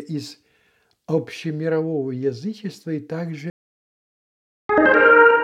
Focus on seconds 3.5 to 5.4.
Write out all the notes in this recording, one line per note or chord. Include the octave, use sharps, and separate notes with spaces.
G#4
D#4
C5
A#4